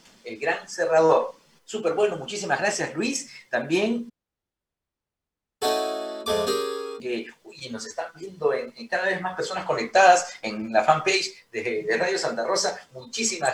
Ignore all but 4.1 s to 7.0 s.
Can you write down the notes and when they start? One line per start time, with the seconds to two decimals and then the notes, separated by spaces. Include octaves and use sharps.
5.62 A3 C#4 D#4 E4 F#4 A4
6.26 F2 G#3 A3 D6
6.47 C#4 G4 G#4 A#4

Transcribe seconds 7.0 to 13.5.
eh, nos están viendo en, cada vez más personas conectadas en la fanpage de, Radio Santa Rosa. Muchísimas